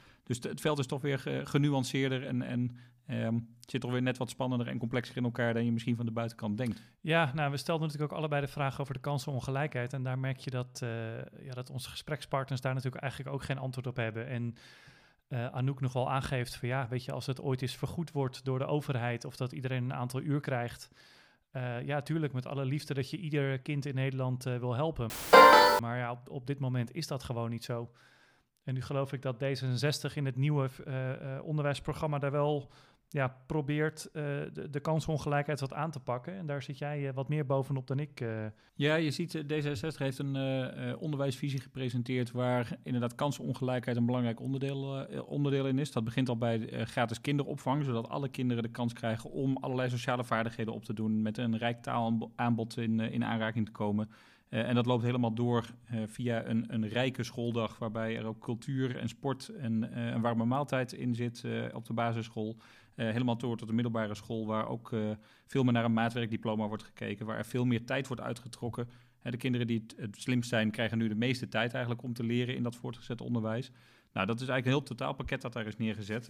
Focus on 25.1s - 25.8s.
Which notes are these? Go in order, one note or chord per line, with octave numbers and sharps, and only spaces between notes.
G3 A#3 D4 A#4 C5
A4 B4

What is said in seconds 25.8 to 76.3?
Maar ja, op, op dit moment is dat gewoon niet zo. En nu geloof ik dat D66 in het nieuwe onderwijsprogramma daar wel ja, probeert uh, de, de kansongelijkheid wat aan te pakken. En daar zit jij uh, wat meer bovenop dan ik. Uh. Ja, je ziet, D66 heeft een onderwijsvisie gepresenteerd... waar inderdaad kansongelijkheid een belangrijk onderdeel, onderdeel in is. Dat begint al bij gratis kinderopvang... zodat alle kinderen de kans krijgen om allerlei sociale vaardigheden op te doen... met een rijk taalaanbod in, in aanraking te komen... en dat loopt helemaal door via een, een rijke schooldag, waarbij er ook cultuur en sport en een warme maaltijd in zit op de basisschool. Helemaal door tot de middelbare school, waar ook veel meer naar een maatwerkdiploma wordt gekeken, waar er veel meer tijd wordt uitgetrokken. de kinderen die het, slimst zijn, krijgen nu de meeste tijd eigenlijk om te leren in dat voortgezet onderwijs. Nou, dat is eigenlijk een heel totaalpakket dat daar is neergezet.